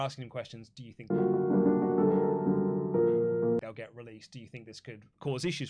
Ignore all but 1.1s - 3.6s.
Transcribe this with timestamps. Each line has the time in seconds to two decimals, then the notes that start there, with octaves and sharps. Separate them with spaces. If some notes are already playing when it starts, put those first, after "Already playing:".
Already playing: F#2 D3 G3 A#3 F4
1.18 F#4
1.34 F#4
1.50 F#2 D3 G3 A#3 D4
1.66 D4
1.82 F#4
1.98 F#2 D3 G3 A4
2.10 A#4
2.23 A4
2.46 F#2 D3 G3
2.94 A#2 F3 A#3 A#4
3.42 A#2 F3 A#3